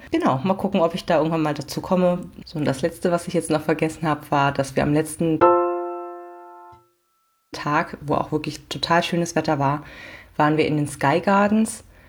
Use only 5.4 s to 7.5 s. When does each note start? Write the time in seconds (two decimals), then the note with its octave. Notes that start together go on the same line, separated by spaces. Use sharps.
5.41 F4 C5 A5 E6